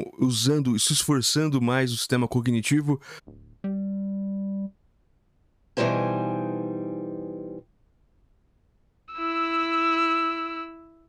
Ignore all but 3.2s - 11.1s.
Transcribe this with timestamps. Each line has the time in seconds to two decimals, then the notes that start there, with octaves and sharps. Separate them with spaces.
3.27 D1
3.64 G3
5.77 B2 E3 G3 D#4 C5 G#5
9.14 E4 E6